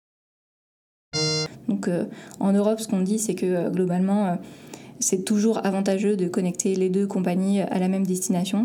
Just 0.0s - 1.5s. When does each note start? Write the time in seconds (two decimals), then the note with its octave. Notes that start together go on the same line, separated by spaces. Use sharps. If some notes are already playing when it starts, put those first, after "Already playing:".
1.14 D#3 F5